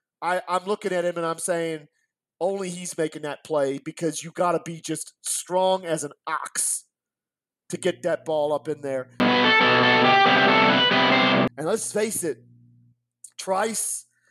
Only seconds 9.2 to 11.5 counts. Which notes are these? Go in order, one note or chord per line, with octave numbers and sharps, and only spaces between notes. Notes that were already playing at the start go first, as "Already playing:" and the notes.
Already playing: B2 G3 B3
B4
A4
B2 G3 B3 A4
A4
G4
C3 G3 B3 G4
G4
A4
B4
C3 G3 B3 B4
C5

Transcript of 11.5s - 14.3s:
And let's face it, Trice